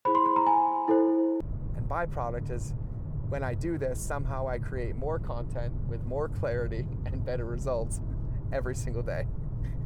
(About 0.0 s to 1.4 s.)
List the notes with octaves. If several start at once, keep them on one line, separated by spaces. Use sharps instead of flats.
E4 G#4 C5 B5
C6
B5
A#5
G#5
E4 A4 C5